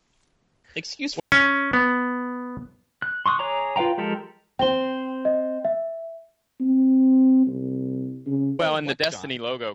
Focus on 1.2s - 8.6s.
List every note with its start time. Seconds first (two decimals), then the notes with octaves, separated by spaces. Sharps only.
1.32 C#4
1.73 B3
3.02 F#6
3.26 C6 C#6 D#6 F#6
3.39 G#4 C#5 A#5 D6
3.76 F4 B4 F5 G5 A#5
3.98 F3 G#3 G4 A4 A#4
4.59 C4 C5 G5 G7
5.25 D#5
5.65 E5
6.60 C4
7.46 C2
8.26 C#3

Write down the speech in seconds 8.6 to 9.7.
well, and the what, John? Destiny logo